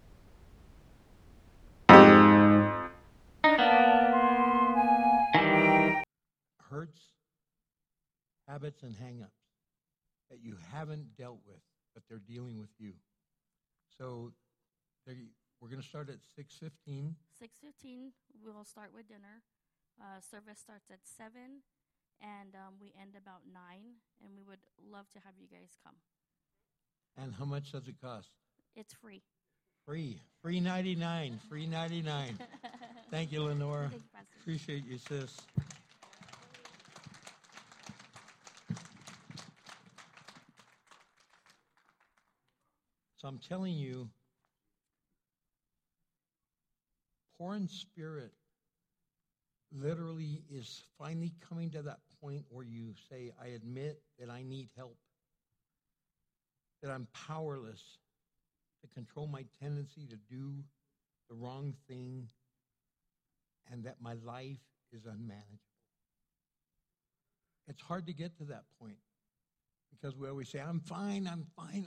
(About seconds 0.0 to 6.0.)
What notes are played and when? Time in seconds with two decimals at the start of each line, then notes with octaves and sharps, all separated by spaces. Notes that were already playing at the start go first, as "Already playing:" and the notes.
1.89 F2 G#2 G4
3.44 D4 D#4 A#5
3.58 A#3 B3 D5 A5
4.12 C6
4.74 G#5
5.35 D#3 E3 G3
5.51 G5 A#5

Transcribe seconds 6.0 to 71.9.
hurts, habits, and hang ups that you haven't dealt with, but they're dealing with you. So we're going to start at 6.15. 6.15, we'll start with dinner. Uh, service starts at 7, and um, we end about 9, and we would love to have you guys come. And how much does it cost? It's free. Free. Free 99. Free 99. Thank you, Lenora. Thank you, Pastor. Appreciate you, sis. So I'm telling you, poor in spirit literally is finally coming to that point where you say, I admit that I need help, that I'm powerless to control my tendency to do the wrong thing, and that my life is unmanageable. It's hard to get to that point because we always say, I'm fine, I'm fine.